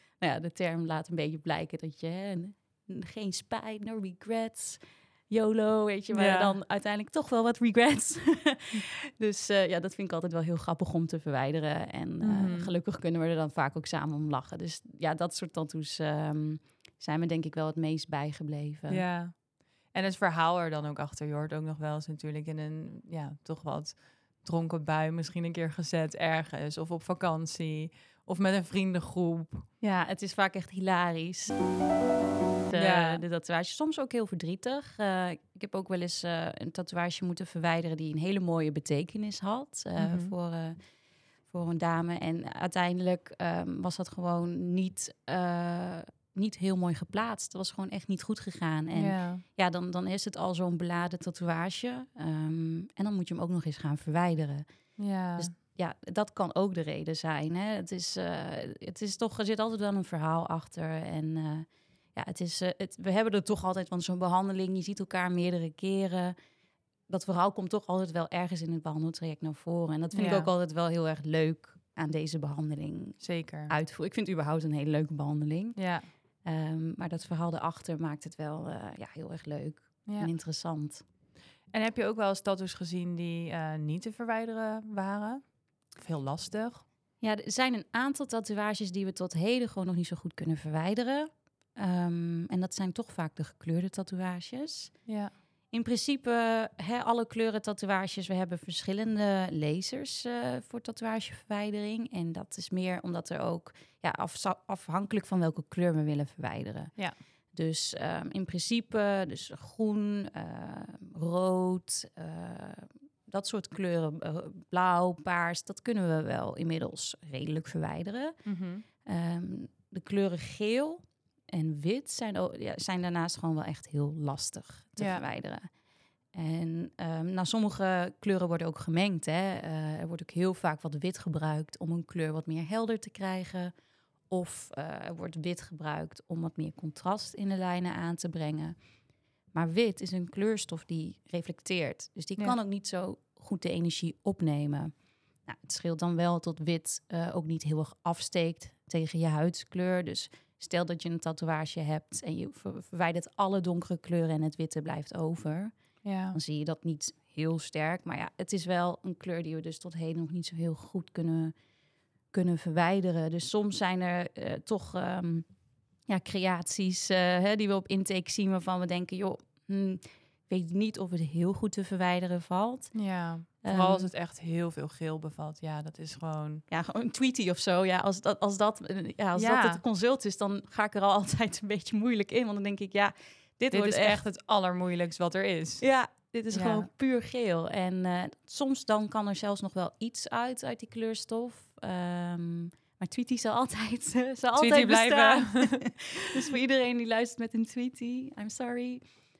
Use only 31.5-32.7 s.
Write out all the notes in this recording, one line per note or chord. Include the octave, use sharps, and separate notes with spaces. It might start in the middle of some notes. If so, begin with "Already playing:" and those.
Already playing: G2 B3 D4 G5
F#3
D4 F#5
E5
B3
E5
G2
F#3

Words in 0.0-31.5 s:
nou ja, de term laat een beetje blijken dat je hè, geen spijt, no regrets. YOLO, weet je, maar Ja. dan uiteindelijk toch wel wat regrets. dus eh, ja, dat vind ik altijd wel heel grappig om te verwijderen. En eh, Mhm. gelukkig kunnen we er dan vaak ook samen om lachen. Dus ja, dat soort tattoos ehm, zijn me denk ik wel het meest bijgebleven. Ja. En het verhaal er dan ook achter. Je hoort ook nog wel eens natuurlijk in een, ja, toch wat dronken bui misschien een keer gezet ergens. Of op vakantie. Of met een vriendengroep. Ja, het is vaak echt hilarisch.